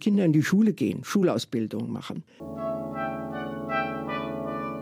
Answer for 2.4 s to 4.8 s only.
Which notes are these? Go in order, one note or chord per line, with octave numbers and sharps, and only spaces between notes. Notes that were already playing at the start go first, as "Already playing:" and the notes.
Already playing: E2 D3 A3 C#4
C#5 E5
E5 G5
D5 F#5
E5 G5
B4 D5
B4 D5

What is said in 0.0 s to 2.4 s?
Kinder in die Schule gehen, Schulausbildung machen.